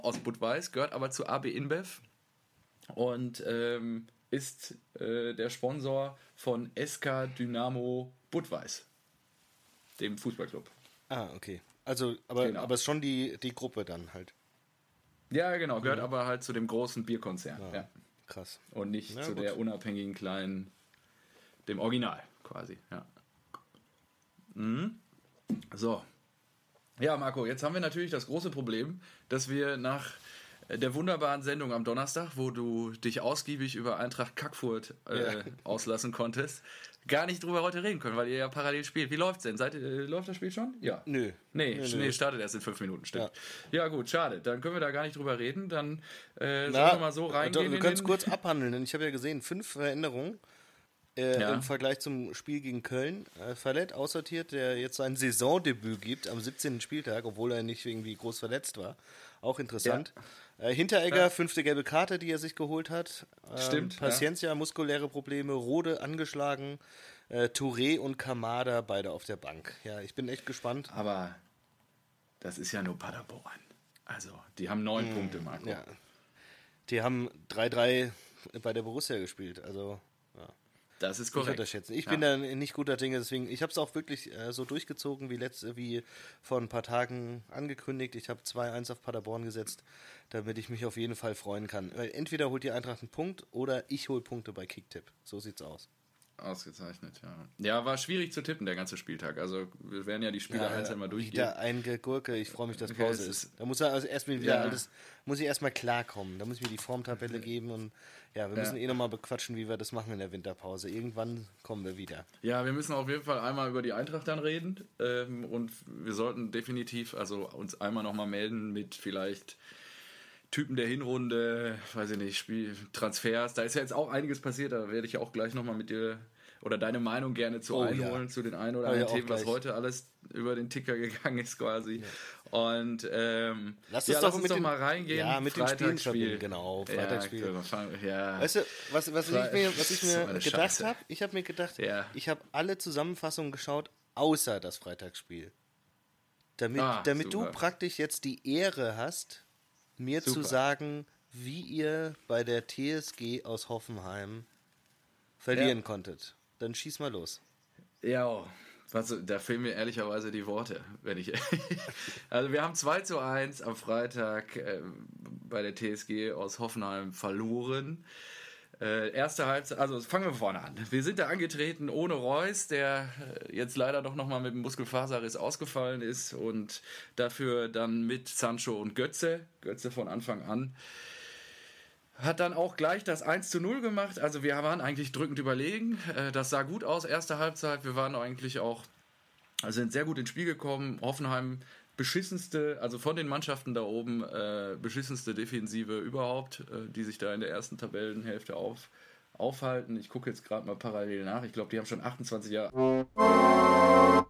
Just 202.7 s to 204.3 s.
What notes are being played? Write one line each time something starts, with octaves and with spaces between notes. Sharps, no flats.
C3
F#2 A3 C4 C6